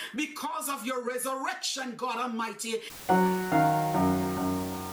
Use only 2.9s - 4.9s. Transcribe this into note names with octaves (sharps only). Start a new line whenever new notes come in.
F#3 F#5
D#3 F5
F#2
F#2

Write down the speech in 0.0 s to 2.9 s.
Because of your resurrection, God Almighty,